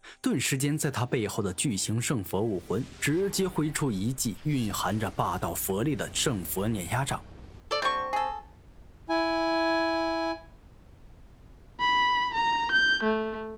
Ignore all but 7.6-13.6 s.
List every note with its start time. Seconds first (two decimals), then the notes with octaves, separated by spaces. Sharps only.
7.71 A4 D5
7.82 D3 G3 C4 C#6
8.13 G#4 A4
9.09 E4 G#5
11.80 B5
12.34 A#5
12.72 G6
13.03 A3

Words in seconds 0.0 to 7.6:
顿时间，在他背后的巨型圣佛武魂直接挥出一记蕴含着霸道佛力的圣佛碾压掌。